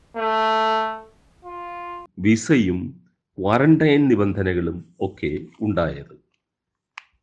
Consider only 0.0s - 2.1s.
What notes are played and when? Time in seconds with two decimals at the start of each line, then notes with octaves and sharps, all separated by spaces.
0.17 A3
1.45 F4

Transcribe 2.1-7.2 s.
വിസയും ക്വാറന്റൈൻ നിബന്ധനകളും ഒക്കെ ഉണ്ടായത്.